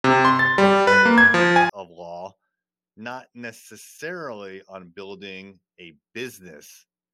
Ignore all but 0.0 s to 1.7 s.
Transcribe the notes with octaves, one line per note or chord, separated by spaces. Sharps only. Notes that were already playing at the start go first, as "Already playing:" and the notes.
C3
C6
A6
G3
B4
A#3
G#6
F3
G#5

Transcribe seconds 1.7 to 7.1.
of law, not necessarily on building a business,